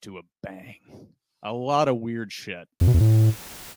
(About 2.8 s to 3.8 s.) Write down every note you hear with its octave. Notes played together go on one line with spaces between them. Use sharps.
F2
B2
E2
A2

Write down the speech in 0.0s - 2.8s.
to a bang. A lot of weird shit